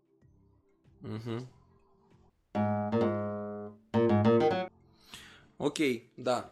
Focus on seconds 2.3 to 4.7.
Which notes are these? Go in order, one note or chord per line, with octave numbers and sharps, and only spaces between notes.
G#2
A#2
G#2
A#2
G#2
A#2
D#3
F#3